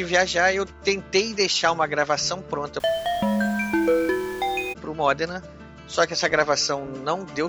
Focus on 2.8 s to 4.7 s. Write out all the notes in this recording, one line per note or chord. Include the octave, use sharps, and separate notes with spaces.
E5
F5
G#3
G6
D7
E4
B4
F#4
G5
D#7